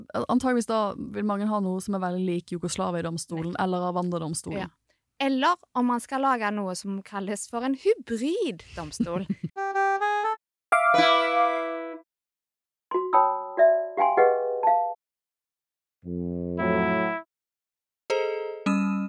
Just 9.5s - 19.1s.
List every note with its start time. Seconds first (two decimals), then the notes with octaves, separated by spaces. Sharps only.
9.57 G4
9.74 G4
10.01 G#4
10.24 A4
10.72 E5 F5 D6
10.94 E4 B4
12.91 F#4 C6
13.13 C#5 G5 A5 B5 D#6 E6
13.57 F#4 D5 E5
13.97 G4 F5 G5 G#5 C6
14.17 G4 G#4 B4 D#5 F#5
14.63 F5 A5
16.04 F2
16.59 A2 F#3 E4
18.10 G#4 A4 C5 D#5 A#5
18.66 G3 C#4 D#6 E6 D#7 E7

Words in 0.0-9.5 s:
Antageligvis da vil mange ha noe som er veldig lik Jugoslavia-domstolen eller Rwanda-domstolen. Ja. Eller om man skal lage noe som kalles for en hybriddomstol.